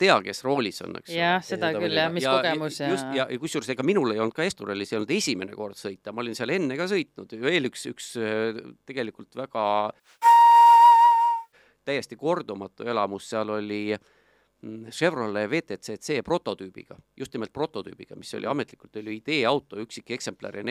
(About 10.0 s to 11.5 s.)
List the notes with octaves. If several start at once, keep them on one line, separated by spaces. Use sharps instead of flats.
A#5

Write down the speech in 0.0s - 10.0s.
tea, kes roolis on, eks jah, seda seda küll jah, mis kogemus ja, just ja, ja kusjuures ega minul ei olnud ka Esturalis ei olnud esimene kord sõita, ma olin seal enne ka sõitnud, veel üks, üks äh, tegelikult väga